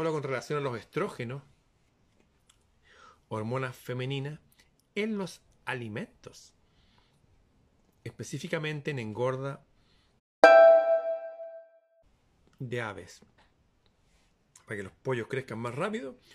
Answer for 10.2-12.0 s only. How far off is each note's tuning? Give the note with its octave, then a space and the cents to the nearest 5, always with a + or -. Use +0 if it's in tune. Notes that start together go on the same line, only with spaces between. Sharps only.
E5 +0 G5 +0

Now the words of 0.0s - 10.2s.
habló con relación a los estrógenos, hormonas femeninas en los alimentos, específicamente en engorda